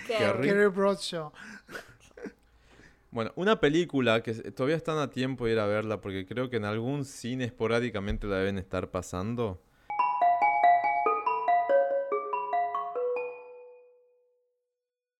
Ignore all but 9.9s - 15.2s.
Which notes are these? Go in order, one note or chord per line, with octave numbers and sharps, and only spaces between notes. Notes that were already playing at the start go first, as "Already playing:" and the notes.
Already playing: G#5
B5
F5
G#5
F5
G#5
A4
B5
F5
C#5
C#5
G#4
B5
F5
C#6
B4
A5